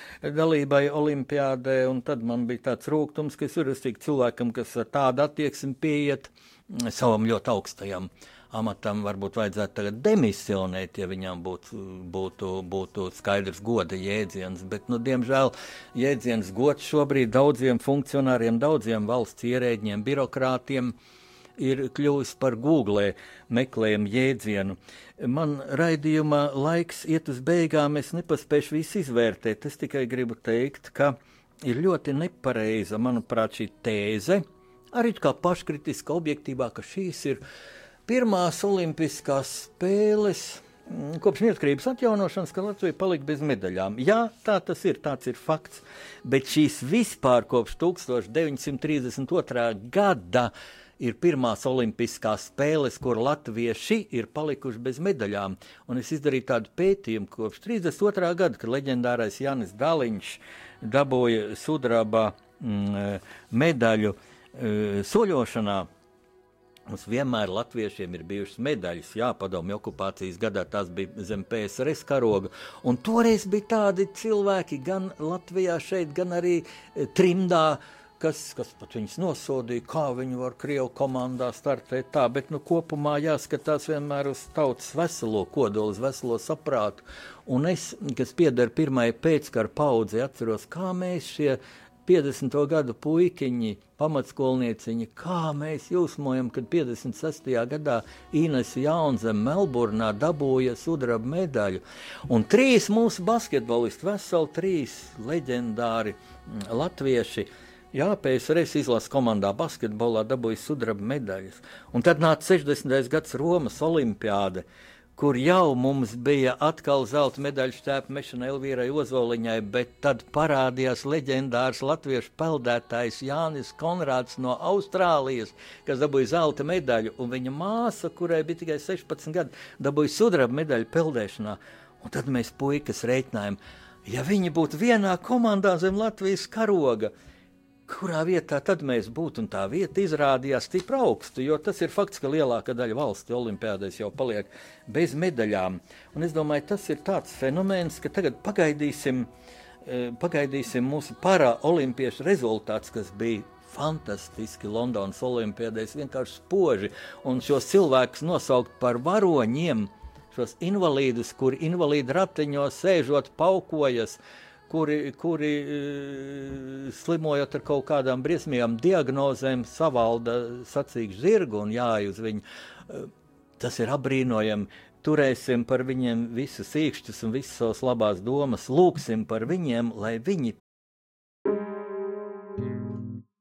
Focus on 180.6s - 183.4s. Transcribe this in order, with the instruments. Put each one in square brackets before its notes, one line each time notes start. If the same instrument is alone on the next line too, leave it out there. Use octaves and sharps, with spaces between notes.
[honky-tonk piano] G3 G#3
[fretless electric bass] G#2 B2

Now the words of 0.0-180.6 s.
dalībai Olimpijādē, un tad man bija tāds rūgtums, ka es urakstīju cilvēkam, kas ar tādu attieksmi pieiet savam ļoti augstajam amatam varbūt vajadzētu tagad demisionēt, ja viņam būtu, būtu, būtu skaidrs goda jēdziens. Bet, nu, diemžēl, jēdziens gods šobrīd daudziem funkcionāriem, daudziem valsts ierēģiem, birokrātiem ir kļuvis par googlē meklējumu jēdzienu. Man raidījuma laiks iet uz beigām, es nepaspēšu visu izvērtēt. Es tikai gribu teikt, ka ir ļoti nepareiza, manuprāt, šī tēze, arī kā paškritiska, objektīvā, ka šīs ir pirmās Olimpiskās spēles. Mm, kopš neatkarības atjaunošanas, ka Latvija palika bez medaļām. Jā, tā tas ir, tāds ir fakts. Bet šīs vispār kopš 1932. gada ir pirmās olimpiskās spēles, kur latvieši ir palikuši bez medaļām. Un es izdarīju tādu pētījumu kopš 32. gada, kad leģendārais Janis Daliņš dabūja sudraba mm, medaļu e, soļošanā. Mums vienmēr latviešiem ir bijušas medaļas, jā, padomju okupācijas gadā tās bija zem PSRS karoga. Un toreiz bija tādi cilvēki gan Latvijā, šeit, gan arī e, trimdā, kas, kas pat viņus nosodīja, kā viņi var Krievu komandā startēt tā, bet nu, kopumā jāskatās vienmēr uz tautas veselo kodolu, uz veselo saprātu. Un es, kas pieder pirmajai pēckara paudzei, atceros, kā mēs šie 50. gadu puikiņi, pamatskolnieciņi, kā mēs jūsmojam, kad 56. gadā Ines Jaunzem Melburnā dabūja sudraba medaļu. Un trīs mūsu basketbolisti, veseli trīs leģendāri mm, latvieši, Jā, PSRS izlases komandā basketbolā dabūja sudraba medaļas. Un tad nāca 60. gads Romas Olimpiāda, kur jau mums bija atkal zelta medaļu šķēpa mešana Elvīrai Ozoliņai, bet tad parādījās leģendārs latviešu peldētājs Jānis Konrāds no Austrālijas, kas dabūja zelta medaļu, un viņa māsa, kurai bija tikai 16 gadi, dabūja sudraba medaļu peldēšanā. Un tad mēs puikas reiķinājām, ja viņi būtu vienā komandā zem Latvijas karoga, kurā vietā tad mēs būtu, un tā vieta izrādījās stipri augstu, jo tas ir fakts, ka lielākā daļa valsts olimpiādēs jau paliek bez medaļām. Un es domāju, tas ir tāds fenomens, ka tagad pagaidīsim, eh, pagaidīsim mūsu paraolimpiešu rezultāts, kas bija fantastiski. Londonas olimpiādēs, vienkārši spoži, un šos cilvēkus nosaukt par varoņiem, šos invalīdus, kuri invalīdu ratiņos sēžot paukojas, uh, kuri, kuri eh, slimojot ar kaut kādām briesmīgām diagnozēm, savalda sacīgu zirgu un jāj uz viņu. Eh, tas ir apbrīnojami. Turēsim par viņiem visus īkšķus un visas savas labās domas, lūgsim par viņiem, lai viņi